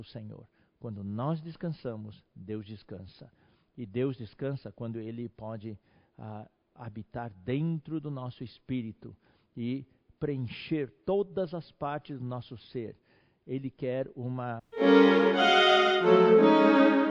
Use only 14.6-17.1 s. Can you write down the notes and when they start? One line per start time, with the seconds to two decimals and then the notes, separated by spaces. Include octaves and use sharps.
14.77 G3 C#4 F4 A4 A#4
15.36 G#3 F#4 D#5 F5 F#5
16.02 F3 F#3 A3 A4
16.35 G#3 C#4 D#4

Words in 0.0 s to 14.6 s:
Senhor. Quando nós descansamos, Deus descansa. E Deus descansa quando Ele pode ah, habitar dentro do nosso espírito e preencher todas as partes do nosso ser. Ele quer uma